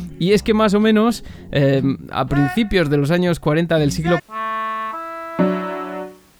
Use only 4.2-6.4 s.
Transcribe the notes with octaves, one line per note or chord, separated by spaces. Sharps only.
A3
E4
F#3 D4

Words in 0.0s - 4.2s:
Y es que más o menos eh, a principios de los años 40 del siglo